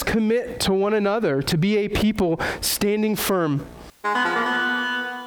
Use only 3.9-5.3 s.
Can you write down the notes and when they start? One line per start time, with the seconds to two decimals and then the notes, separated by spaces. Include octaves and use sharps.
4.04 G#3
4.15 B3
4.25 F3
4.35 A#3
4.45 B3